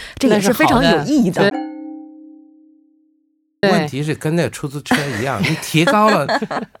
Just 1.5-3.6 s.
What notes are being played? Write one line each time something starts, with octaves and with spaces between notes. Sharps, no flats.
C#4 D#4 C5 G5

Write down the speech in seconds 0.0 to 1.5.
这也是非常有意义的。